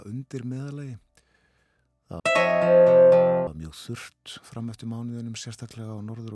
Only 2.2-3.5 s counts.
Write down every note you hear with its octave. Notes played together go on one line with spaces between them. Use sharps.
E5
F2 C#5 D#5
F3
C3
F2